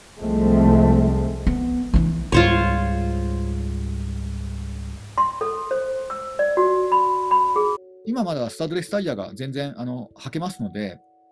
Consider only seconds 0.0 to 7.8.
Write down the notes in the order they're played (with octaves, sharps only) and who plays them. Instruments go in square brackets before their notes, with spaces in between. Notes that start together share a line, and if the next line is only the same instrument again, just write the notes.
[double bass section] C2 F3 G#3 A3 C4
[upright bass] B3
E3 D4
[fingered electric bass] C#2 G#2 G3 [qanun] F4 C5 C#5
[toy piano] C6
A4
C5
E6
D5
F#4
B5
B5
G#4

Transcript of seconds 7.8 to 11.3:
今まだスタッドレスタイヤが全然あの履けますので、